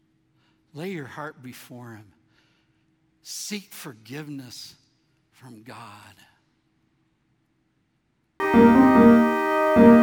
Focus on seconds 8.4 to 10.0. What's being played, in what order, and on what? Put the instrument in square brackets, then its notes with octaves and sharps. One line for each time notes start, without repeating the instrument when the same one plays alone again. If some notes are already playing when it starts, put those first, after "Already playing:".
Already playing: [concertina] D#4 G4 D#5
[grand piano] A#3
C4
A#3
A#3